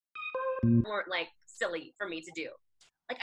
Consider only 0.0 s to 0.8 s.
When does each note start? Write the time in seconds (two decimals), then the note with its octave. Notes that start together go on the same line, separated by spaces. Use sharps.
0.15 D#6
0.34 C5
0.63 A#2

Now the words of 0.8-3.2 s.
weren't like silly for me to do. Like